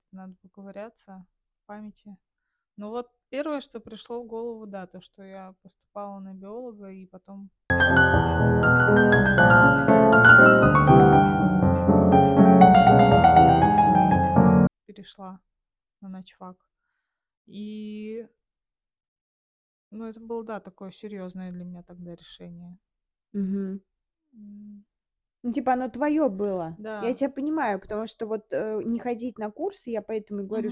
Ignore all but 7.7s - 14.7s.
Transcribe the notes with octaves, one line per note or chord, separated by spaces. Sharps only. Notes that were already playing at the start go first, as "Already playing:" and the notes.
Already playing: F2 G#6
G6
C3 F3
F#6
E2
B2 G#3
B2 F6
F#6
G#3 B3
G6
C2 G#6
G6
A#2 F3 F#6
F6
C#3
F3 A3 C#4
A#2 F6
F#6
F6
G3 C4 D#4
E6
D2 D#6
C#6
C3 E3 G3 G5
F#5
G2 G5
D#3 F#3
F2
C#3 F#3 A3 D4
C#3 G5
F#3 A3 C#4
G5
C2 F#5
F5
B2 G#3 C#4 F#5
F5
E2 F5
F#5
C3 E3 F#5
G5
G#2 G#5
G#5
D#3 F#3
G5
F2 G#5
D3 F#3 A#3 D4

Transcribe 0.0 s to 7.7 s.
Надо поковыряться памяти. Ну, вот 1, что пришло в голову, да, то, что я поступала на биолога и потом